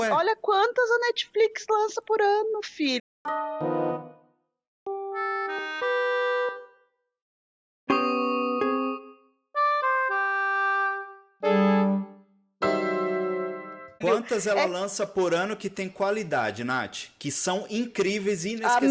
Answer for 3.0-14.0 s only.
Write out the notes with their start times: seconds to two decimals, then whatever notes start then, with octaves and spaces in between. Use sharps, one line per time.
3.25 D4 D#5
3.61 D#3 F3 B3
4.87 G4
5.14 A4
5.48 D#4
5.81 G4 B4
7.90 B3 C#4 G4 C6 C#6 D#6
8.61 C4 G#4
9.56 D5
9.82 C5
10.10 G4
11.43 G3 D4 G#4 A4
12.62 D#3 F#3 G3 C5 E5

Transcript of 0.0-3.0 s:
Ué. Olha quantas a Netflix lança por ano, filho.